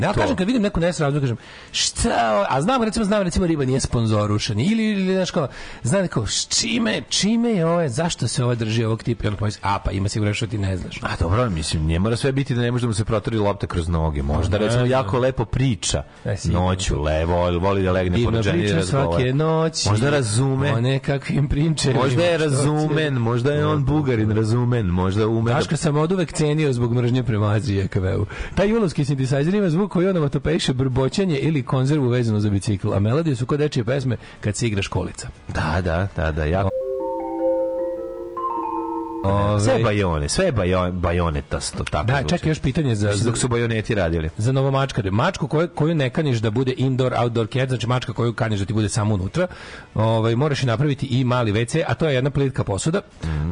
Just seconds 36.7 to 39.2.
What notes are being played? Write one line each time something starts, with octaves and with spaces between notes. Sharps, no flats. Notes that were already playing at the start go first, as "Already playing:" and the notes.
Already playing: C5
G4
E4
E4 G5
C5
A#4
F4
A#4
F4
A#4 C6
A#5
E4
A5
A#4
E4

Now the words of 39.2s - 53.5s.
Ove- ne. Sve bajone, sve bajo, bajonetasto, tako Da, čekaj još pitanje za, Dok su bajoneti radili. za novomačkare. Mačku koju, koju ne kaniš da bude indoor, outdoor cat, znači mačka koju kaniš da ti bude samo unutra, ovaj, moraš i napraviti i mali WC, a to je jedna plitka posuda, Mhm.